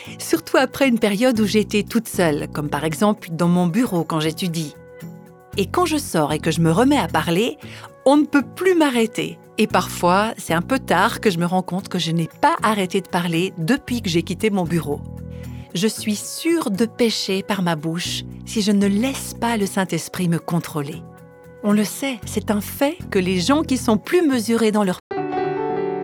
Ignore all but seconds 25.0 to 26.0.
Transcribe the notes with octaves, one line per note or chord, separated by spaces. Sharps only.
G4
D3 F#4
F#4
G4
D3
A4
F#3
G4